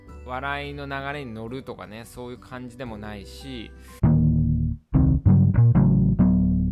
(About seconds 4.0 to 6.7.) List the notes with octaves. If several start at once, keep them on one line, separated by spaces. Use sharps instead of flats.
D1 D#3 A#3
D#1 C2 D#3 C4
G2 C#3 F#3 G3
A1 A#2
A1 C#3 F#3 A3
D1 F#3 B3